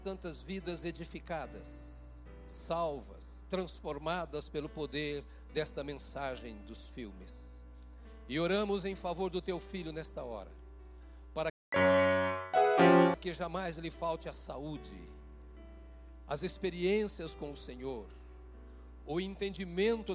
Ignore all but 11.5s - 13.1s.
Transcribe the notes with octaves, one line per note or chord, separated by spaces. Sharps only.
F#2 C#5 B6
G#4 B4 E5 F#5
F3 C#4 F#4 G4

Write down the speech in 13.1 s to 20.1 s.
que jamais lhe falte a saúde, as experiências com o Senhor, o entendimento